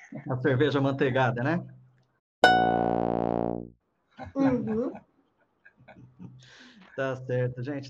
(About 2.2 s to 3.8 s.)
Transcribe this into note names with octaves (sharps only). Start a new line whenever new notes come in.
A#1 F#5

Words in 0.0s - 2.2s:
A cerveja manteigada, né?